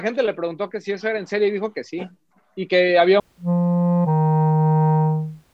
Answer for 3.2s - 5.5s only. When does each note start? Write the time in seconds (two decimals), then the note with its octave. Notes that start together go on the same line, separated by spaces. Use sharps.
3.40 F3
4.06 D#3